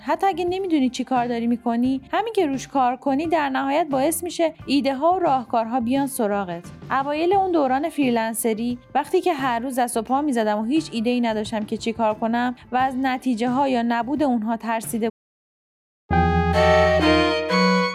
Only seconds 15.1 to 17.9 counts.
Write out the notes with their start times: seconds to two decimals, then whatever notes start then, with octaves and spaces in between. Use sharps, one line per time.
16.11 E2 F3 G#4 G5
16.54 F#4 G4 A4 D#5
17.01 D#4 F4 A#4 D#5
17.50 F#3 B4 C#6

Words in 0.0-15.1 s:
حتی اگه نمی‌دونی چی کار داری می‌کنی همین که روش کار کنی در نهایت باعث میشه ایده ها و راهکارها بیان سراغت. اوایل اون دوران freelancer ی وقتی که هر روز دست و پا می‌زدم و هیچ ایده ای نداشتم که چی کار کنم و از نتیجه ها یا نبود اونها ترسیده